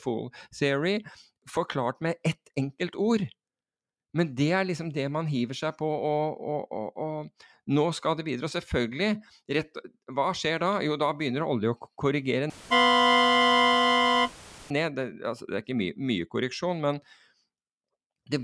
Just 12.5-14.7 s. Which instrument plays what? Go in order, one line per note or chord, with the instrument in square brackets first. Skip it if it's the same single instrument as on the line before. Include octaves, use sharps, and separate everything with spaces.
[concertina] B3 F5 B5 C6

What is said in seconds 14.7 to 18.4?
ned. Det, altså, det er ikke mye, mye, korreksjon, men det